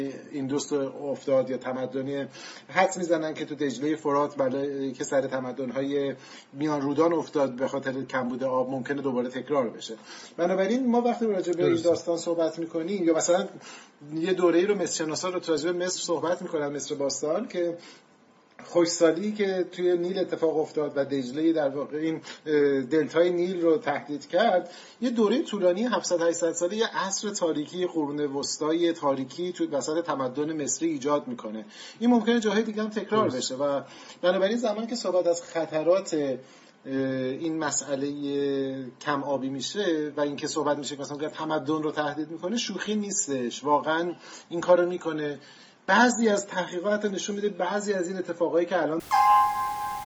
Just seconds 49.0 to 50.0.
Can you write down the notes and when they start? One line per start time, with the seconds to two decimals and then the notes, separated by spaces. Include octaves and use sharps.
49.11 G5 G#5 C6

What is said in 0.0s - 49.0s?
ایندوس افتاد یا تمدنی حد می‌زنن که تو دجله فرات بلایی که سر تمدن‌های میان رودان افتاد به خاطر کمبود آب ممکنه دوباره تکرار بشه. بنابراین ما وقتی راجع به این داستان صحبت می‌کنیم یا مثلا یه دوره رو مصر شناسا رو مصر صحبت می‌کنن مصر باستان که خوشسالی که توی نیل اتفاق افتاد و دجله در واقع این دلتای نیل رو تهدید کرد یه دوره طولانی 700 800 ساله یه عصر تاریکی قرون وسطای تاریکی توی وسط تمدن مصری ایجاد می‌کنه. این ممکنه جاهای دیگه هم تکرار بشه و بنابراین زمانی که صحبت از خطرات این مسئله کم آبی میشه و اینکه صحبت میشه مثلا تمدن رو تهدید می‌کنه شوخی نیستش. واقعا این کارو می‌کنه. بعضی از تحقیقات نشون میده بعضی از این اتفاقایی که الان